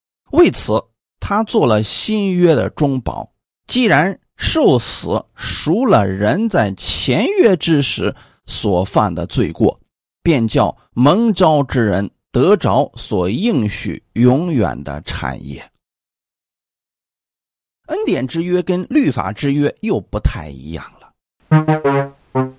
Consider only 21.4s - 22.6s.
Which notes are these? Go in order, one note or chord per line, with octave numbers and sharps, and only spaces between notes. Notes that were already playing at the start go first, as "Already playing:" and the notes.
D#3
D#3
C#3
C3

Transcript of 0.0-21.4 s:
为此他做了新约的中保。既然受死赎了人在前约之时所犯的罪过，便叫蒙召之人得着所应许永远的产业。恩典之约跟律法之约又不太一样了，